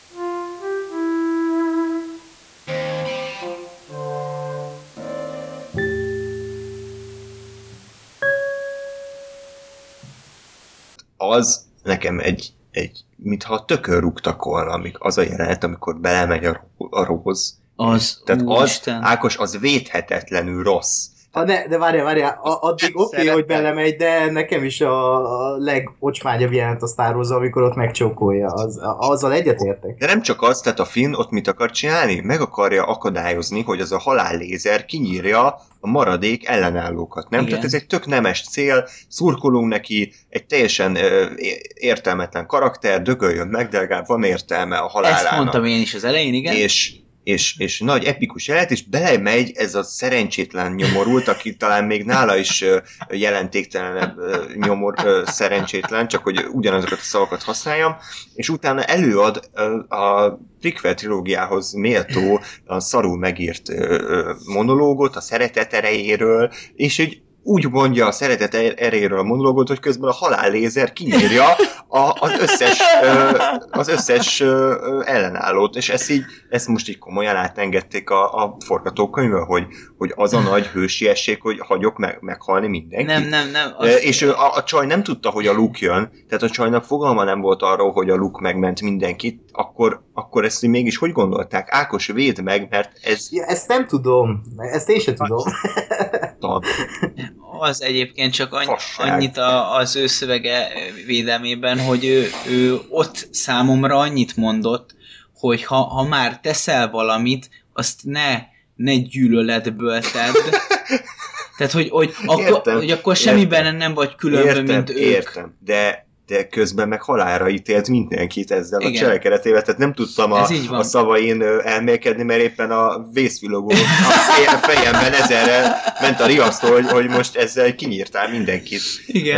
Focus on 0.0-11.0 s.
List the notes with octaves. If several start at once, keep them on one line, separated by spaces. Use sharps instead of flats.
F4
G4
E4
D#2 C4
G5 B5
F3
D3 C5
D#2 C4 D5
E2 A2 G4 A6
C#5 G#6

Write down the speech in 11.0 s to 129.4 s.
az nekem egy, egy mintha tökön rúgtak volna, amik, az a jelenet, amikor belemegy a, a róz. Az, Tehát az, úristen. Ákos, az védhetetlenül rossz. Ha ne, de várjál, várjál, a- addig oké, okay, hogy belemegy, de nekem is a, a legocsmányabb jelent a Star Wars, amikor ott megcsókolja. Az, a- azzal egyetértek. De nem csak az, tehát a Finn ott mit akar csinálni? Meg akarja akadályozni, hogy az a halállézer kinyírja a maradék ellenállókat, nem? Igen. Tehát ez egy tök nemes cél, szurkolunk neki, egy teljesen ö, értelmetlen karakter, dögöljön meg, de legalább van értelme a Ezt halálának. mondtam én is az elején, igen. és, és, és nagy epikus jelet, és belemegy ez a szerencsétlen nyomorult, aki talán még nála is jelentéktelenebb nyomor szerencsétlen, csak hogy ugyanazokat a szavakat használjam, és utána előad a prequel trilógiához méltó, a szarul megírt monológot a szeretet erejéről, és egy úgy mondja a szeretet er- erejéről a monológot, hogy közben a halállézer kinyírja a, az összes, ö, az összes ö, ellenállót, és ezt így, ezt most így komolyan átengedték a, a forgatókönyvön, hogy, hogy az a nagy hősiesség, hogy hagyok meg, meghalni mindenkit. Nem, nem, nem. Ö, És a, a csaj nem tudta, hogy a Luke jön, tehát a csajnak fogalma nem volt arról, hogy a Luke megment mindenkit, akkor, akkor ezt így mégis hogy gondolták? Ákos, véd meg, mert ez Ja, ezt nem tudom. Ezt én sem tudom. tan. Az egyébként csak annyi, annyit a, az ő szövege védelmében, hogy ő, ő ott számomra annyit mondott, hogy ha, ha már teszel valamit, azt ne ne gyűlöletből tedd. Tehát, hogy, hogy, akkor, Értem, hogy akkor semmiben értem. nem vagy különbön, értem, mint ők. értem, de, de közben meg halálra ítélt mindenkit ezzel Igen. a cselekedetével, tehát nem tudtam a, a szavain elmélkedni, mert éppen a vészvilogó a feje- fejemben ezerre ment a riasztó, hogy, hogy most ezzel kinyírtál mindenkit Igen.